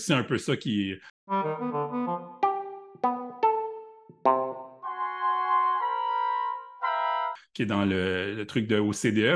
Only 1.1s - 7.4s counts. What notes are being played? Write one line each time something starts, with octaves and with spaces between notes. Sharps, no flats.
G3
D#3
B3
D3
B3
F3
G4
B3
A4
C3
F#4 G#5 C6
A#4 C5 B5
B4 E5 F5 G5 A#5 B5